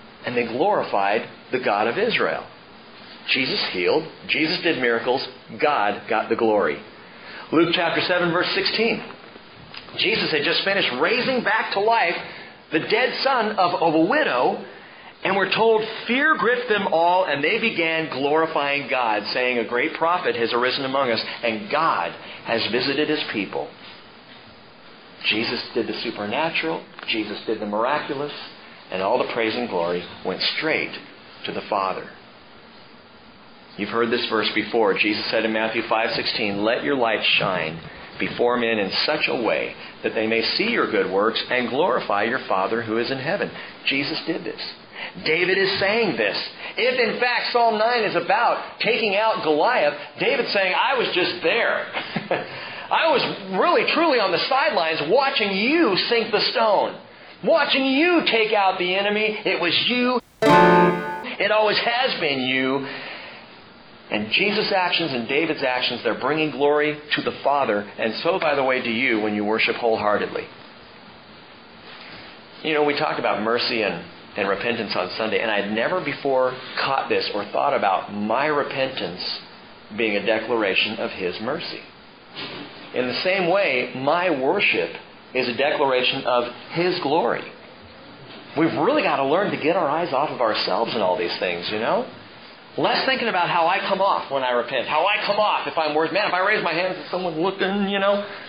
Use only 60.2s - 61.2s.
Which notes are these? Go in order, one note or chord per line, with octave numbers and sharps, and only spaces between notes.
F3 F#3 A3 D4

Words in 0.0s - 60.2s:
and they glorified the God of Israel. Jesus healed, Jesus did miracles, God got the glory. Luke chapter 7 verse 16. Jesus had just finished raising back to life the dead son of, of a widow, and we're told fear gripped them all, and they began glorifying God, saying, A great prophet has arisen among us, and God has visited his people. Jesus did the supernatural, Jesus did the miraculous, and all the praise and glory went straight to the Father. You've heard this verse before. Jesus said in Matthew 5:16, "Let your light shine before men in such a way that they may see your good works and glorify your Father who is in heaven. Jesus did this. David is saying this. If in fact Psalm 9 is about taking out Goliath, David's saying, I was just there. I was really truly on the sidelines watching you sink the stone. Watching you take out the enemy. It was you.